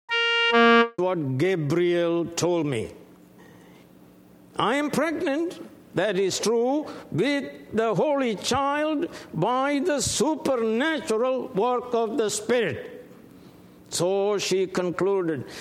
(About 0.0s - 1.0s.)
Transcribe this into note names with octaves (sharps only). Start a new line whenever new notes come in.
A#4
A#3